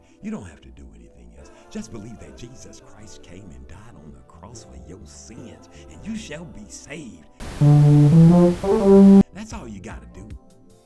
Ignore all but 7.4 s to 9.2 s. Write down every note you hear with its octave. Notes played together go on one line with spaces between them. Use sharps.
D3
E3
F3
G3
A3
G3